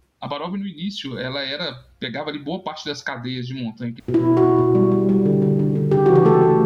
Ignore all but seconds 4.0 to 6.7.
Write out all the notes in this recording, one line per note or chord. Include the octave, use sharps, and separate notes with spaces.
B2
E4
B2
F#4
B2
B2
G3
G3
G3
D3
D3
D3
D3
C#3 G4
E3 F#4
G4
A3 A4
A3